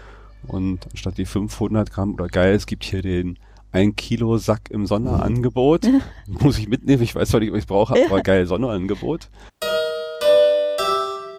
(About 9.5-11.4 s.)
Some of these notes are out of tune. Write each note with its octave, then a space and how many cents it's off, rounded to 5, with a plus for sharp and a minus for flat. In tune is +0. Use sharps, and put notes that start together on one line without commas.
A#4 +25 D#5 +20
D4 +20 B4 +10
G4 +0 E5 +0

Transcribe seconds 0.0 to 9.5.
Und anstatt die 500 Gramm oder geil, es gibt hier den ein Kilo Sack im Sonderangebot. Muss ich mitnehmen. Ich weiß zwar nicht, ob ich es brauche, aber geil, Sonderangebot.